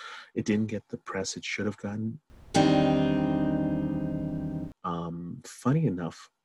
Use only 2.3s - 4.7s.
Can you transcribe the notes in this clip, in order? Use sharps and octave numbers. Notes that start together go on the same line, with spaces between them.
E2 D#3 G3 C4 D4 D#4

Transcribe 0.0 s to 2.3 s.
It didn't get the press it should have gotten.